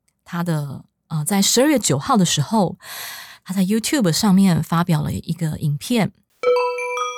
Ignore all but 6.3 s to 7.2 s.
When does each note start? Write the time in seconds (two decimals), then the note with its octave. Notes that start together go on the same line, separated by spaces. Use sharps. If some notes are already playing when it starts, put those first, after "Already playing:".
6.43 B4
6.56 B5
6.78 D7
6.97 D#6